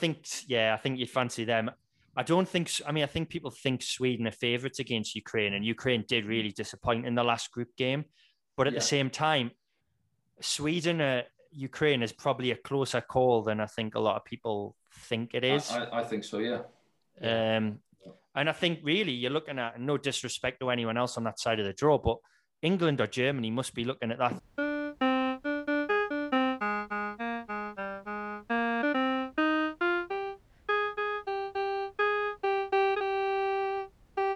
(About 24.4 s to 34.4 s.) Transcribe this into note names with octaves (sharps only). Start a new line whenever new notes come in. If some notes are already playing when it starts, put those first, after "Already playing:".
D4
C4
D4
D4
G#4
D4
C4
G#3
G#3
A#3
G#3
G3
G#3
A#3
D4
C4
D#4
F4
G4
G#4
G#4
G4
G4
G#4
G4
G4
G#4
G4
G4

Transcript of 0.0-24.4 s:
think, yeah, I think you'd fancy them. I don't think, I mean, I think people think Sweden are favourites against Ukraine, and Ukraine did really disappoint in the last group game. But at Yeah. the same time, Sweden, uh, Ukraine is probably a closer call than I think a lot of people think it is. I, I, I think so. Yeah. Um, and I think really you're looking at no disrespect to anyone else on that side of the draw, but England or Germany must be looking at that